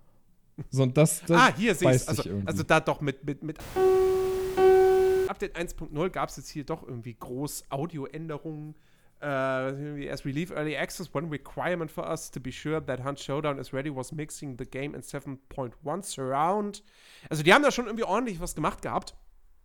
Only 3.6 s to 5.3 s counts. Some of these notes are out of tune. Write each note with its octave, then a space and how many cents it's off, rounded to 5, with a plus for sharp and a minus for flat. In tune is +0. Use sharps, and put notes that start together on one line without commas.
F#4 +30
F#4 +35